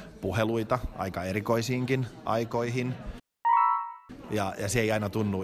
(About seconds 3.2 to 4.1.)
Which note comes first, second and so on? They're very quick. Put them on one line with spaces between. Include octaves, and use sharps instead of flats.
A#5 B5 C#6 E6